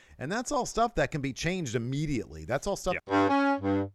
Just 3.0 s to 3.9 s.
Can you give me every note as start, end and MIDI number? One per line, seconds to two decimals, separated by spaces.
3.10 3.26 43
3.28 3.53 61
3.60 3.82 43